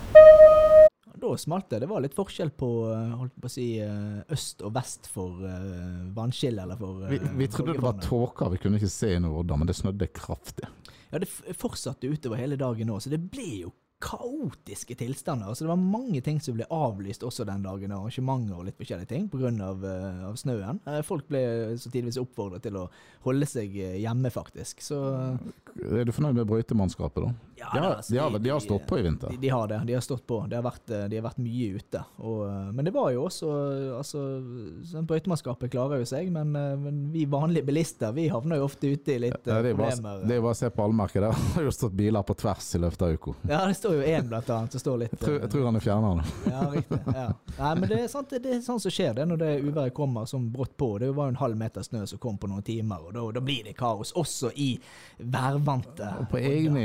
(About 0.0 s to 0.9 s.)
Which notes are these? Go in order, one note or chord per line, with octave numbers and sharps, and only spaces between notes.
D#5
D#5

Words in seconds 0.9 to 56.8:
Da smalt det. Det var litt forskjell på, holdt på å si, øst og vest for uh, vannskille, eller for uh, vi, vi, trodde det var tåke, vi kunne ikke se noe da, men det snødde kraftig. Ja, det fortsatte utover hele dagen nå, så det ble jo kaotiske tilstander. Altså, det var mange ting som ble avlyst også den dagen, arrangementer og litt forskjellige ting pga. Av, uh, av snøen. Uh, folk ble så tidvis oppfordret til å holde seg eh, hjemme, faktisk. Så Er du fornøyd med brøytemannskapet, da? Ja, de, har, altså, de, har, de, har, stått på i vinter? De, har det. De har stått på. De har vært, de har vært mye ute. Og, men det var jo også altså, Brøytemannskapet klarer jo seg, men, men, vi vanlige bilister vi havner jo ofte ute i litt ja, det problemer. Det er bare å se på allmerket der. Har jo stått biler på tvers i løpet av uka. Ja, det står jo én, blant annet. som står litt jeg tror, jeg tror han er fjerna nå. ja, riktig. Ja. Nei, men det er, sant, det er sånn som skjer det når det uværet kommer som brått på. Det var jo en halv meter snø som kom på noen timer, og da, da blir det kaos. Også i værvante. Og på egne